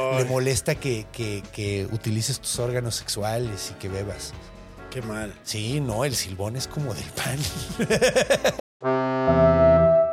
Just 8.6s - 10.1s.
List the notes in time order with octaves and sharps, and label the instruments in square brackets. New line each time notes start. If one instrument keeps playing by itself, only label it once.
[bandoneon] C3
[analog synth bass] E2 [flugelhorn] E5